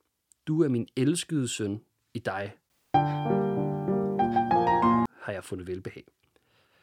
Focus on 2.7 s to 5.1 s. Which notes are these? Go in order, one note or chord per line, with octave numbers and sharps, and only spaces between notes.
D3 G5
G3 A#3
D3
G3 A#3
A#2 G5
G5
F3 A#3 G#5
A#5
A#2 C6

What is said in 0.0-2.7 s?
Du er min elskede søn, i dig